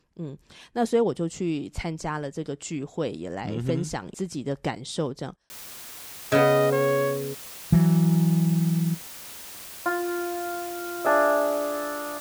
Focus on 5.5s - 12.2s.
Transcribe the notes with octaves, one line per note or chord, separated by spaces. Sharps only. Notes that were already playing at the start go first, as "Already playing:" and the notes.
C#3 B3 D#5
C#5
E3 F#3
F4
D4 G#4 E5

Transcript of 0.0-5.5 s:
嗯，那所以我就去参加了这个聚会，也来分享自己的感受，这样。